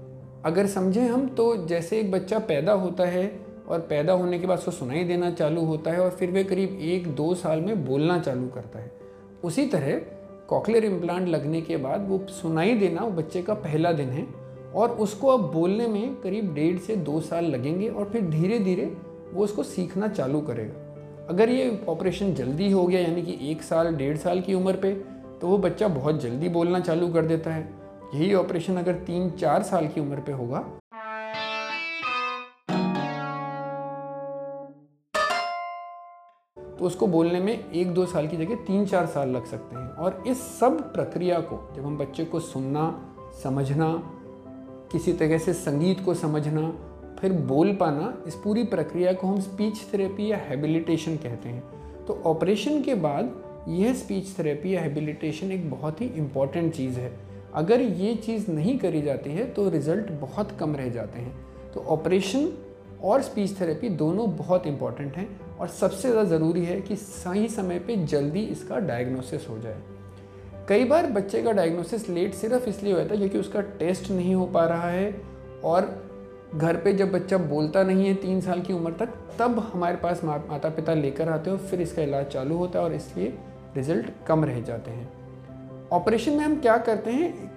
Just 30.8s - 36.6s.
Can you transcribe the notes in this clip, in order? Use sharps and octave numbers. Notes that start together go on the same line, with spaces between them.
A3
D4
E4
B3 C5 D#6
D#3 E3 F#3 A#3 D#4 G#5
D3 C#4 G#5
D5 D#5
F5 C6